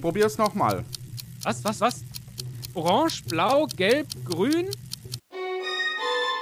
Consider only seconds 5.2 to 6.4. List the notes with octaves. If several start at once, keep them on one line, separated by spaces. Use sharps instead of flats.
F#4
D#6 A#6
A4 B4 A5 C6 A6